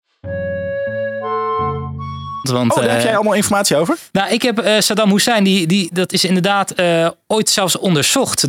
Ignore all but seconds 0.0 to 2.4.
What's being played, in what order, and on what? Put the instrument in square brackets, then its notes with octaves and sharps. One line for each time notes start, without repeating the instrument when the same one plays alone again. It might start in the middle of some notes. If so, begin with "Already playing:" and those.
[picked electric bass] A1 F#2 [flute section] C#5
[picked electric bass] A2
[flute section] A4 F#5 C6
[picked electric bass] F2 C#3 A3
[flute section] C#6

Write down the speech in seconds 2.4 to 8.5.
Want, Oh, daar heb eh, jij allemaal informatie over? Nou, ik heb eh, Saddam Hussein, die, die, dat is inderdaad eh, ooit zelfs onderzocht